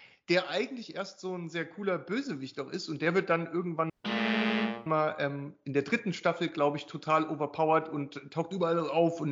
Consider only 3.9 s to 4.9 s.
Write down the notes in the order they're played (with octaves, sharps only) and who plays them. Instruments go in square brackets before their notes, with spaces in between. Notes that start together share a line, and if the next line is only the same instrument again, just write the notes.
[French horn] A#2 [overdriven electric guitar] G#3 A3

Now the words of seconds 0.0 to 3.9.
der eigentlich erst so ein sehr cooler Bösewicht auch ist und der wird dann irgendwann